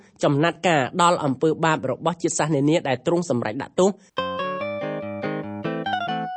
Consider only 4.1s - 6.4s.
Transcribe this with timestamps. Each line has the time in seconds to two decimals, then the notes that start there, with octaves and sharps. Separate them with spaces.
4.18 F#2 C5
4.39 D3 F#3 C#5
4.60 G#2 D5
4.81 D#3 G#3 C4
5.03 G#2
5.23 D#3 G#3 C4
5.44 G#2
5.65 E3 A3 C4
5.86 G#2 G5
5.93 F#5
6.00 F5
6.07 E3 A3 C4 F#5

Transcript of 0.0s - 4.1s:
ចំណាត់ការដល់អំពើបាបរបស់ជាតិសាសន៍នានាដែលទ្រង់សម្រេចដាក់ទោស